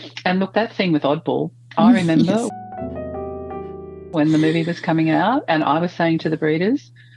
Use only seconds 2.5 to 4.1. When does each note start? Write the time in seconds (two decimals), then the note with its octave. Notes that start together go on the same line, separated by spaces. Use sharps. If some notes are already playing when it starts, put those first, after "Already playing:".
Already playing: A2 G3 F#5
2.72 F#5
2.78 E2 C3 F#3 A3 E5
2.96 D#5
3.14 G4
3.50 D#3 F#3 A3 G4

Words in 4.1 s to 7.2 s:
when the movie was coming out, and I was saying to the breeders,